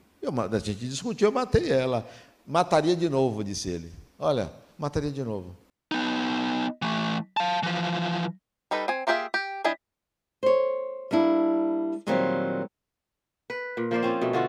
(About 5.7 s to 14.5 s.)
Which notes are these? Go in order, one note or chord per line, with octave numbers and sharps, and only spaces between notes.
B3 D#4
E3 A3
F5 A5
E3 F3
G3 D#4 A4 B4
C4 G#5
A#3 F4 G4 G#4 E5
G4
G3 D4 E4 D#5 G#5
C5 C#5
G3 A#3 D4 E4
A#2 D#3 F#3 G3 A#3 C4
B4
A#2
F3 A#3 C5 D5
C4 C#4 F4
B2 A3
D3 F4 F#4 A4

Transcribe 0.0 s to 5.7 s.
Eu, a gente discutiu, eu matei ela. Mataria de novo, disse ele. Olha, mataria de novo.